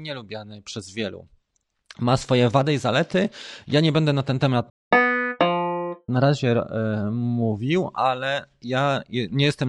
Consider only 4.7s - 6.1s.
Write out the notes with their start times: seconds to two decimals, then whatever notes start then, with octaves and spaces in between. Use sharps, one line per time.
4.93 B3
5.41 F3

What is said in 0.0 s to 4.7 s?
nielubiany przez wielu ma swoje wady i zalety. Ja nie będę na ten temat